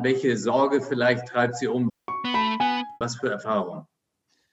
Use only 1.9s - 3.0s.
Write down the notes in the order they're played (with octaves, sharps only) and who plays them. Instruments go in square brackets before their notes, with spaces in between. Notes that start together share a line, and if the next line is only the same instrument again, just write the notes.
[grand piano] C#6
[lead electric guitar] B3
[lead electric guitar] A3 [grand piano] B5
[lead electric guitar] B3 [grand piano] G#5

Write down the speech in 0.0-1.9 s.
Welche Sorge vielleicht treibt Sie um?